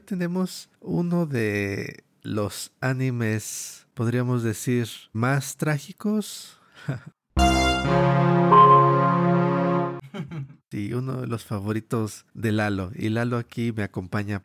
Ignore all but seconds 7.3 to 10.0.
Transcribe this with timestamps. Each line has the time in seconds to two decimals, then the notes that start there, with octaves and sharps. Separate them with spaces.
7.37 C2 F5
7.85 C#3 F3
8.51 G#4 A#5 C6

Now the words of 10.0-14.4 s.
sí, uno de los favoritos de Lalo y Lalo aquí me acompaña.